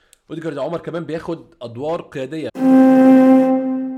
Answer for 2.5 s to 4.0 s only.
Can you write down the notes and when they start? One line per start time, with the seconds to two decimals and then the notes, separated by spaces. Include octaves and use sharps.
2.60 C4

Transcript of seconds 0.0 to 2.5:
أوديجارد عمر كمان بياخد أدوار قيادية.